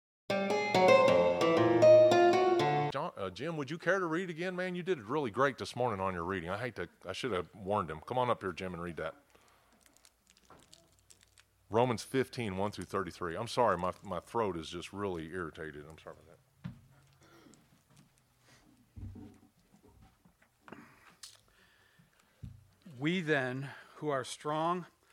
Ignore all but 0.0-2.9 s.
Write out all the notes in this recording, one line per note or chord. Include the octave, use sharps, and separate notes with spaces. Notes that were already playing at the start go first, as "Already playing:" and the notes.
G3
G#4
F#3
C5
F2
E3
A#2
D#5
F4
F#4
D3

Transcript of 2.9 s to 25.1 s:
John, uh, Jim, would you care to read again, man? You did it really great this morning on your reading. I hate to. I should have warned him. Come on up here, Jim, and read that. Romans 15, 1 through 33. I'm sorry, my, my throat is just really irritated. I'm sorry about that. We then, who are strong,